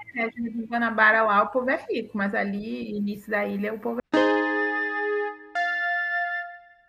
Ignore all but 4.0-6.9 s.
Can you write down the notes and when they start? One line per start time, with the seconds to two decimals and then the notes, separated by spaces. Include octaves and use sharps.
4.14 D#4 G#4 C5 A6
5.55 F5 A6